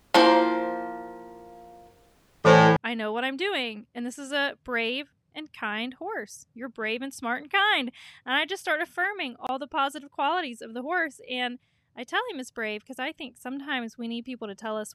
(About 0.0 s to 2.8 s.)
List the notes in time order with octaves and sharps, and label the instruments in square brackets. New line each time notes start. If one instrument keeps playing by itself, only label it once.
[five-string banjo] F3 A#3 C5 [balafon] E4
[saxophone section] A2 [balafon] E3 C5 G#5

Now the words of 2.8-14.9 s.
I know what I'm doing, and this is a brave and kind horse. You're brave and smart and kind. And I just start affirming all the positive qualities of the horse and I tell him it's brave because I think sometimes we need people to tell us